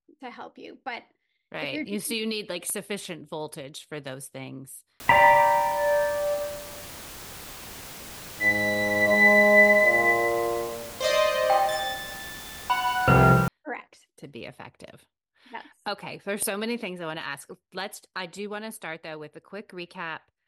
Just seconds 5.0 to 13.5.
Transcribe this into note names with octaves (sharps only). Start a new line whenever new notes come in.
D5 G5 A#5 B5
G#2 B6
G#3
A#2
C5 D5 D#5
G5
A6
F#5 B5
C2 F2 C3 B4